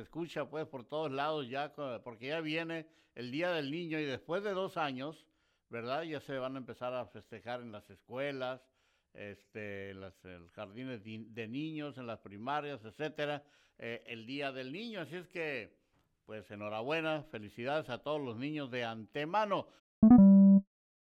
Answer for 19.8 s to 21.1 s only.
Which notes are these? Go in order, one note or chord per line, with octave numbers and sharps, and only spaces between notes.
A3
B3
G3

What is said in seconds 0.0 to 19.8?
escucha pues por todos lados ya, porque ya viene el Día del Niño y después de dos años, ¿verdad? Ya se van a empezar a festejar en las escuelas, este, en los jardines de, niños, en las primarias, etcétera, eh, el Día del Niño. Así es que, pues enhorabuena, felicidades a todos los niños de antemano.